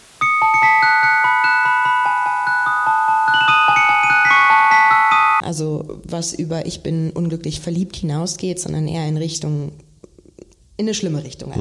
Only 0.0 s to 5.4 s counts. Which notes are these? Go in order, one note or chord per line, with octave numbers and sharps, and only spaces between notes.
D#6 C#7
A5
C#7
A5 B6
F#6
F#6 C#7
B5
F#6 E7
B5
B5
G#5
G#5
F#6
D#6
A5
A5
F#6
F#7
E7
D#6 D#7
G#5
C#7
G#5
D#7
F#6
B6
C#6 C#7
A5
A5 B6
E6
D#6 D#7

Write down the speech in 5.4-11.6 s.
Also was über ich bin unglücklich verliebt hinausgeht, sondern eher in Richtung in eine schlimme Richtung mhm.